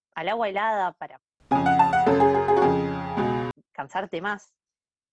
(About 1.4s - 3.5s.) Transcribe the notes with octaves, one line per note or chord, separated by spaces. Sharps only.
F2 C#3 G#5
F#5
A5
F#5
F#2 C#3 A4
G#4
G#4
G#4
F#4
F2 C#3 G#4
C#2 B2